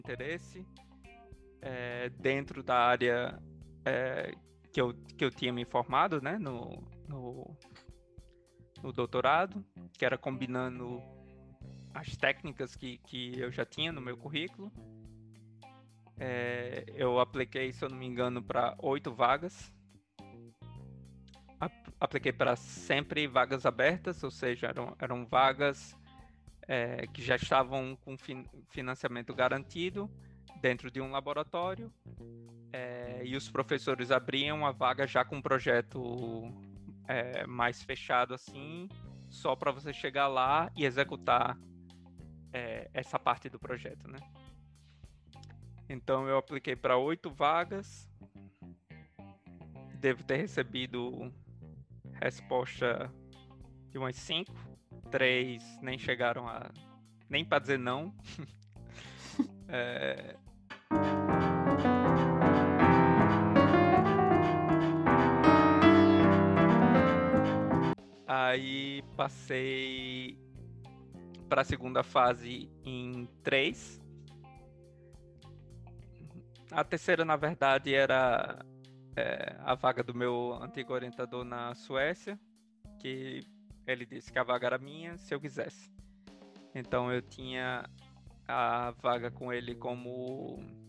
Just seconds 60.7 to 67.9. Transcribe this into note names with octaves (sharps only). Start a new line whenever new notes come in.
G2 D3 D#4
F2 C3 D#3
F#2 D3 C#4
B3
E2 C3 E3 C4
F#2 D3 B3
F2 C3 E3
G#2 E3
G2 D#3 C#4
F4
A2 E3 F#4
G4
F#4
F#2 D#3 F4
F#2 D#3 E4
E2 C3 E3
F#2 D3 D#4
G2 D3 E4
G2 E3
G2 E3 E4
A#3
B3
F2 D3 C4
G#2 D#3 C4
C3 E3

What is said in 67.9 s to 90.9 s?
aí passei para a segunda fase em três. A terceira, na verdade, era é, a vaga do meu antigo orientador na Suécia, que ele disse que a vaga era minha se eu quisesse. Então eu tinha a vaga com ele como